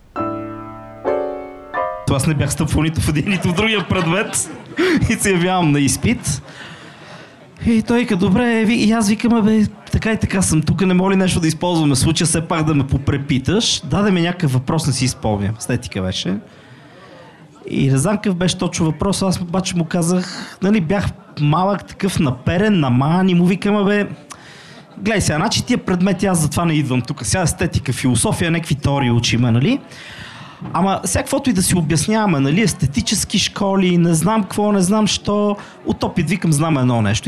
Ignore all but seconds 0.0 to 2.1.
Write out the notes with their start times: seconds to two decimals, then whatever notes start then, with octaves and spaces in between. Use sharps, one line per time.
0.16 A2 D4 E6
1.05 C#4 F#4 G#4 A4 C5 D5
1.74 C5 D#5 F5 B5 D6 A6